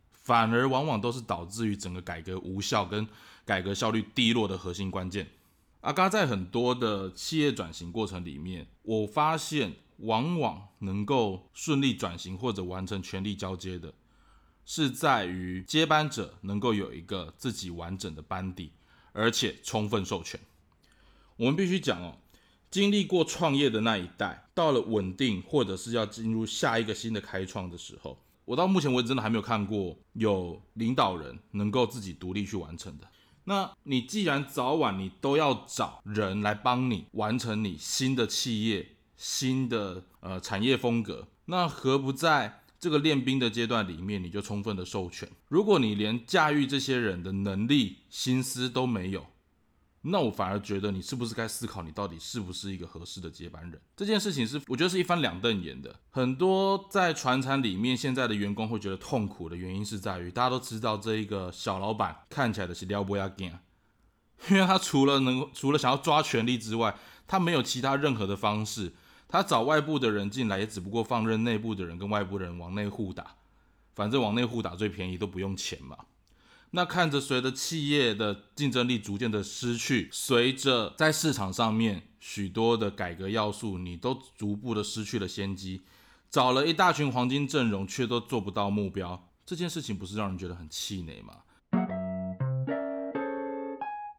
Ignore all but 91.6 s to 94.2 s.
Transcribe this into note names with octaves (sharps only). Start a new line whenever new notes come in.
F#3 A#3 G#4 E5 F#5
F#2 A#4 E5
C3
C#4 A#4 D5 E5
C#4 G#4 A4 C5 C#5
G#5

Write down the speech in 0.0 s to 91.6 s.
反而往往都是导致于整个改革无效跟改革效率低落的核心关键。阿嘎在很多的企业转型过程里面，我发现往往能够顺利转型或者完成权力交接的，是在于接班者能够有一个自己完整的班底，而且充分授权。我们必须讲哦，经历过创业的那一代，到了稳定或者是要进入下一个新的开创的时候。我到目前为止真的还没有看过有领导人能够自己独立去完成的。那你既然早晚你都要找人来帮你完成你新的企业、新的呃产业风格，那何不在这个练兵的阶段里面你就充分的授权？如果你连驾驭这些人的能力、心思都没有。那我反而觉得你是不是该思考，你到底是不是一个合适的接班人？这件事情是我觉得是一翻两瞪眼的。很多在船厂里面现在的员工会觉得痛苦的原因是在于，大家都知道这一个小老板看起来的是撩拨要干，因为他除了能除了想要抓权力之外，他没有其他任何的方式。他找外部的人进来，也只不过放任内部的人跟外部人往内互打，反正往内互打最便宜，都不用钱嘛。那看着随着企业的竞争力逐渐的失去，随着在市场上面许多的改革要素，你都逐步的失去了先机，找了一大群黄金阵容，却都做不到目标，这件事情不是让人觉得很气馁吗？